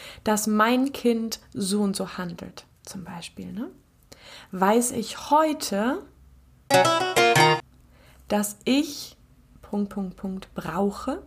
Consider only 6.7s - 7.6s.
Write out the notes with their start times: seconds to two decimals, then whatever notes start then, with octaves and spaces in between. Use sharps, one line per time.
6.71 F#3 C#4
6.85 E4
7.00 F#4
7.16 A#3 F4
7.36 D#3 F4 A#5